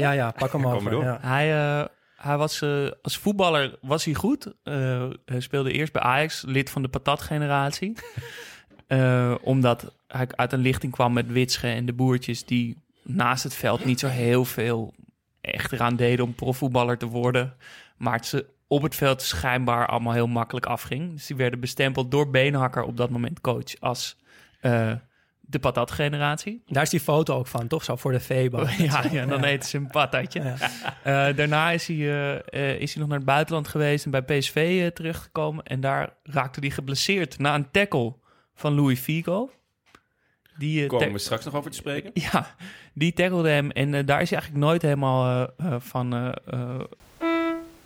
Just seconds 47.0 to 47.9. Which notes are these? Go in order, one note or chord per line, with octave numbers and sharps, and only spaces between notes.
E4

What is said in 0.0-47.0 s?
Ja, ja, pak hem over. maar door. Ja. Hij, eh, hij was eh, als voetballer was hij goed. Eh, hij speelde eerst bij Ajax, lid van de patatgeneratie. Eh, omdat hij uit een lichting kwam met Witsche en de boertjes die naast het veld niet zo heel veel echt eraan deden om profvoetballer te worden. Maar het ze op het veld schijnbaar allemaal heel makkelijk afging. Dus die werden bestempeld door Beenhakker op dat moment coach als eh, de patatgeneratie. Daar is die foto ook van, toch? Zo voor de Febo. Ja, ja, dan eten ze een patatje. Ja. Eh, daarna is hij, eh, is hij nog naar het buitenland geweest en bij PSV terechtgekomen. En daar raakte hij geblesseerd na een tackle van Louis Figo. Die, eh, Komen we straks nog over te spreken? ja, die tackelde hem en eh, daar is hij eigenlijk nooit helemaal eh, van, eh, eh,